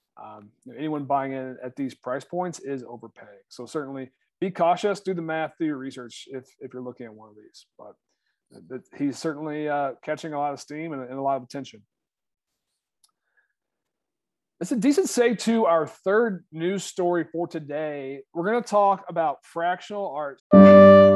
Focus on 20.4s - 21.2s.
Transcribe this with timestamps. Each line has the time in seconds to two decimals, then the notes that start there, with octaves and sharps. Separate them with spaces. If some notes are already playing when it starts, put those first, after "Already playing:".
20.53 G2 D5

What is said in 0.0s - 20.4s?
um, anyone buying in at these price points is overpaying. So certainly be cautious, do the math, do your research if, if you're looking at one of these. But he's certainly uh, catching a lot of steam and, and a lot of attention. It's a decent say to our third news story for today. We're going to talk about fractional art.